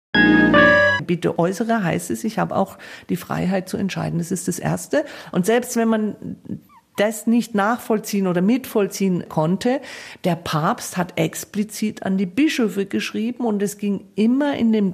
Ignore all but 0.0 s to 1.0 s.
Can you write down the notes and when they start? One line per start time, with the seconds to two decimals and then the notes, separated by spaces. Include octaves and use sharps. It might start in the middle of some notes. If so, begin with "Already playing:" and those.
0.14 A#1 G#3 D#4 G#6
0.54 G2 B4 C#5 D5 B5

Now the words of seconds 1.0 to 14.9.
Bitte äußere, heißt es, ich habe auch die Freiheit zu entscheiden. Das ist das Erste. Und selbst wenn man das nicht nachvollziehen oder mitvollziehen konnte. Der Papst hat explizit an die Bischöfe geschrieben und es ging immer in dem